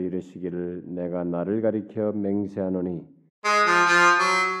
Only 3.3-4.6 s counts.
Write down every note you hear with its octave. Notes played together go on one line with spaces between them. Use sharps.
G#3
F3
F3
F#3